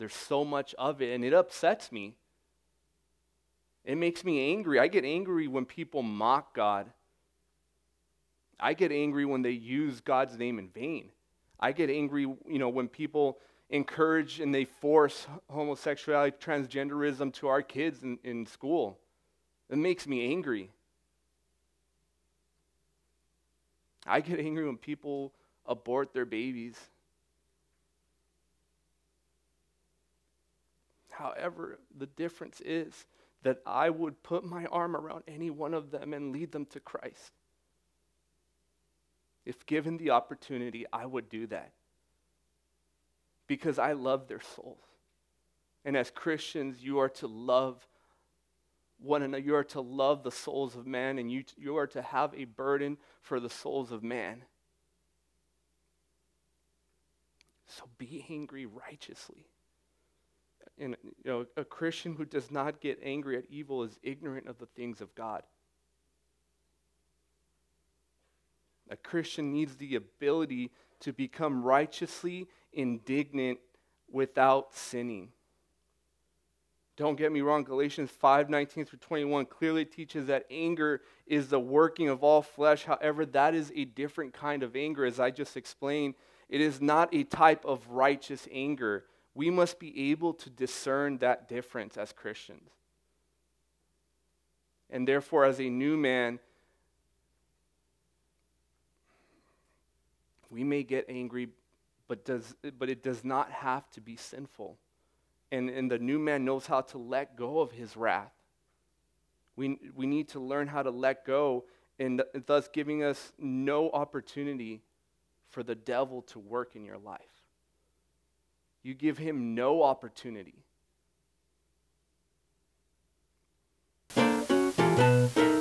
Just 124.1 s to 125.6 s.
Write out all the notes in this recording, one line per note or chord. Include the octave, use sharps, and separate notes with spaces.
A#3 D4 A4 C5 D5
C#4 F#4 C#5
E3 G#3 F4 G4 A4
B2 B4 A5
D#4 A4 A#4 E5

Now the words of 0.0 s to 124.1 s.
There's so much of it, and it upsets me. It makes me angry. I get angry when people mock God. I get angry when they use God's name in vain. I get angry, you know, when people encourage and they force homosexuality, transgenderism to our kids in, in school. It makes me angry. I get angry when people abort their babies. However, the difference is that I would put my arm around any one of them and lead them to Christ. If given the opportunity, I would do that because I love their souls. And as Christians, you are to love one another. You are to love the souls of man, and you, you are to have a burden for the souls of man. So be angry righteously. And you know, a Christian who does not get angry at evil is ignorant of the things of God. A Christian needs the ability to become righteously indignant without sinning. Don't get me wrong, Galatians 5 19 through 21 clearly teaches that anger is the working of all flesh. However, that is a different kind of anger, as I just explained. It is not a type of righteous anger. We must be able to discern that difference as Christians. And therefore, as a new man, we may get angry, but, does, but it does not have to be sinful. And, and the new man knows how to let go of his wrath. We, we need to learn how to let go, and thus giving us no opportunity for the devil to work in your life. You give him no opportunity.